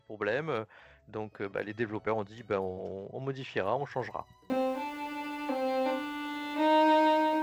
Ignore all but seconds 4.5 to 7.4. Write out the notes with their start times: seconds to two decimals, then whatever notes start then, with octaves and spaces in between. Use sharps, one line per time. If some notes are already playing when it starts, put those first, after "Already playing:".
Already playing: C4
4.77 D4
5.49 C4
5.85 D4
6.58 D#4